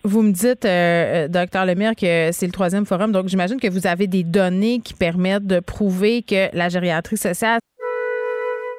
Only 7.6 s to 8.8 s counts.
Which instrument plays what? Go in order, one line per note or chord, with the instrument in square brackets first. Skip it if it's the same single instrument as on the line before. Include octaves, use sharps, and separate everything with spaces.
[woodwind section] A4 B4